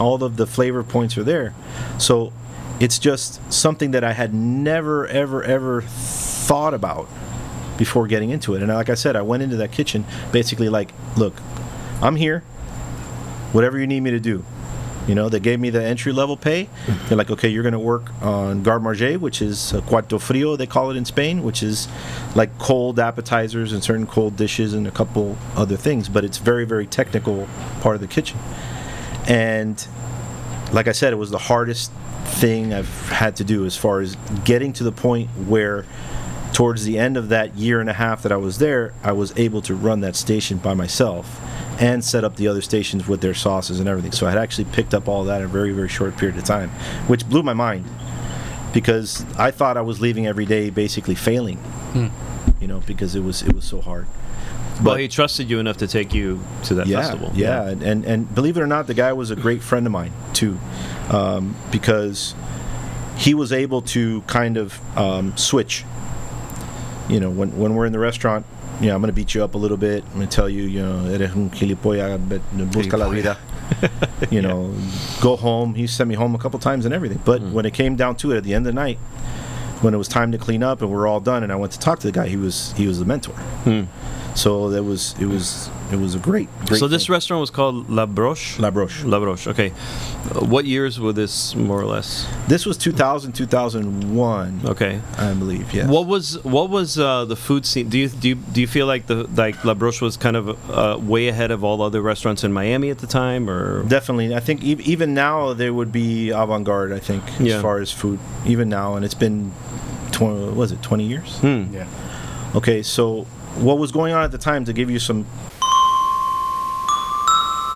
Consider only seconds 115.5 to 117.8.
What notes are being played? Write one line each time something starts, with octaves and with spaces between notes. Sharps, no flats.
C6
C#6
D6
E6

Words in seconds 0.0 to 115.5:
All of the flavor points are there. So it's just something that i had never ever ever thought about before getting into it. And like i said i went into that kitchen basically like look i'm here. Whatever you need me to do you know, they gave me the entry level pay. They're like, okay, you're going to work on garde manger, which is cuarto frio, they call it in Spain, which is like cold appetizers and certain cold dishes and a couple other things. But it's very, very technical part of the kitchen. And like I said, it was the hardest thing I've had to do as far as getting to the point where towards the end of that year and a half that I was there, I was able to run that station by myself and set up the other stations with their sauces and everything. So I had actually picked up all that in a very, very short period of time, which blew my mind because I thought I was leaving every day basically failing, you know, because it was it was so hard. Well, But- he trusted you enough to take you to that yeah, festival. Yeah, and, and and believe it or not, the guy was a great friend of mine too, um, because he was able to kind of um, switch. You know, when when we're in the restaurant, you know, I'm going to beat you up a little bit. I'm going to tell you, you know, eres un gilipollas, busca la vida. You know, go home. He sent me home a couple times and everything. But mm. when it came down to it, at the end of the night, when it was time to clean up and we're all done, and I went to talk to the guy, he was he was the mentor. So that was it was it was a great. great So this thing. restaurant was called La Broche. La Broche. La Broche. Okay. Uh, what years were this more or less? This was 2000, 2001, Okay. I believe. Yes. What was what was uh, the food scene? Do you do you, do you feel like the like La Broche was kind of uh, way ahead of all other restaurants in Miami at the time, or Definitely, I think e- even now there would be avant-garde. I think Yeah. as far as food, even now, and it's been, tw- was it twenty years? Hmm. Yeah. Okay, so what was going on at the time to give you some